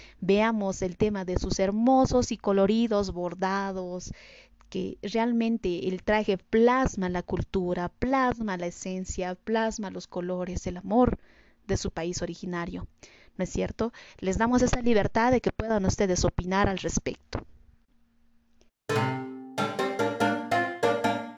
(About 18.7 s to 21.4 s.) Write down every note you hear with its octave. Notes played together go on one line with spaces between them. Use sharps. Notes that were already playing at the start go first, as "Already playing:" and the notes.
D3
C3
D3 G3
G3 C4
A#3 D4
A#3 D4
C4 F4
A#3 D4
A#3 D4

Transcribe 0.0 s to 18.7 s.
Veamos el tema de sus hermosos y coloridos bordados, que realmente el traje plasma la cultura, plasma la esencia, plasma los colores, el amor de su país originario. ¿No es cierto? Les damos esa libertad de que puedan ustedes opinar al respecto.